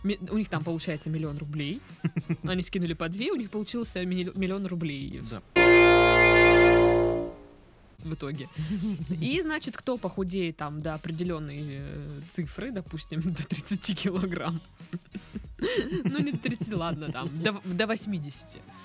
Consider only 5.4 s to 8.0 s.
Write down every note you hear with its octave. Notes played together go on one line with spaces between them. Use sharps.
A#1 F4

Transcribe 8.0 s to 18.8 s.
в итоге. И, значит, кто похудеет там до определенной э, цифры, допустим, до 30 килограмм. Ну, не до 30, ладно, там, до, до 80.